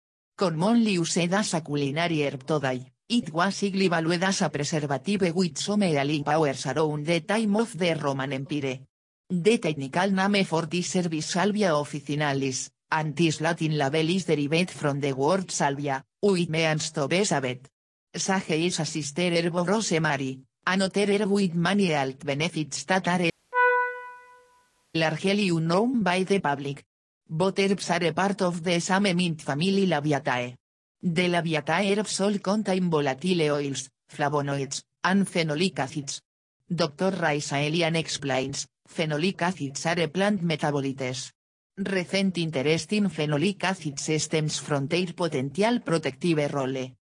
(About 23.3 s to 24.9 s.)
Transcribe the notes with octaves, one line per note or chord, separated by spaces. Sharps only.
B4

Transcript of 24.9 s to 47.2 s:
largely unknown by the public. Both herbs are a part of the same mint family Labiatae. The Labiatae herbs all contain volatile oils, flavonoids, and phenolic acids. Dr. Raisa Elian explains, phenolic acids are plant metabolites. Recent interest in phenolic acids stems from their potential protective role.